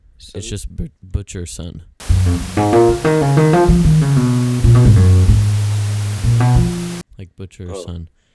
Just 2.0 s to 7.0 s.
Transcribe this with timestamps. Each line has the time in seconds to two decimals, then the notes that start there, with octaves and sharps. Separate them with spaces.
2.09 F#2
2.26 F2
2.41 F#2
2.57 G#2
2.72 A#2
2.88 C#3
3.04 D#3
3.21 C#3
3.37 D#3
3.53 F3
3.69 F3
3.85 D#3
4.01 C#3
4.16 B2
4.64 A#2
4.74 B2
4.85 G#2
4.96 F#2
5.28 G#2
6.24 A#2
6.40 B2
6.55 F3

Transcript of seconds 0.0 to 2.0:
It's just but- Butcher Son,